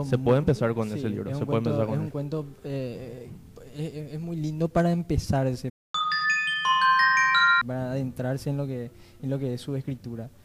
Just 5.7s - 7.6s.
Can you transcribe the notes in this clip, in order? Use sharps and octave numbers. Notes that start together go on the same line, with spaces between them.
D#6
A6
D#7
G7
C6
G6
A#6
D7
F6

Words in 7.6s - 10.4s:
para adentrarse en lo que, en lo que es su escritura.